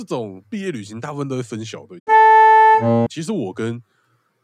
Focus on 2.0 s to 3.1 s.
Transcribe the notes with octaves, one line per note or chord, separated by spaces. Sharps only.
A4
A#2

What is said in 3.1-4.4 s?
其实我跟